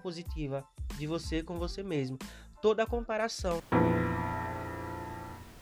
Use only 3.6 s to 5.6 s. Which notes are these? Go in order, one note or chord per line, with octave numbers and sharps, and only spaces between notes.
A#1 F2 E3 B3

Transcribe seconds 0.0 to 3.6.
positiva de você com você mesmo. Toda comparação